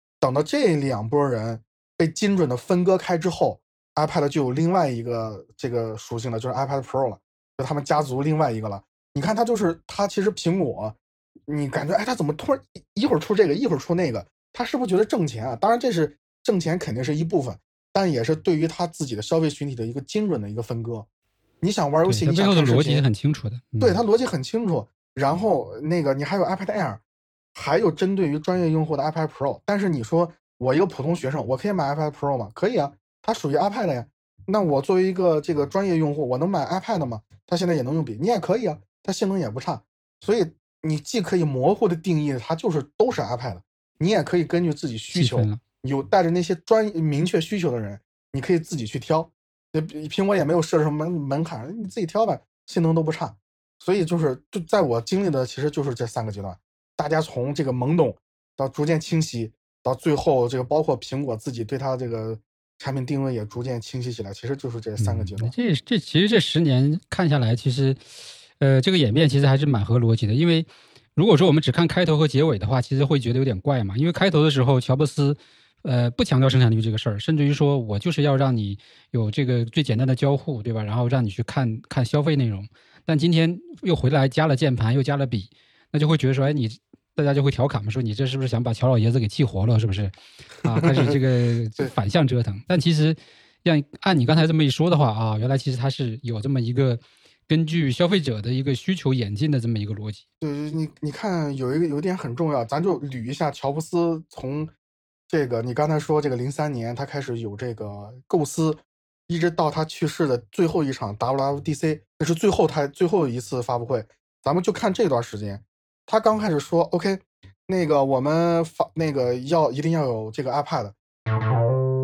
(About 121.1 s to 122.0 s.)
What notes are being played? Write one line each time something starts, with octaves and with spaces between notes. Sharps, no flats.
A2
A2
C3
A#2
C3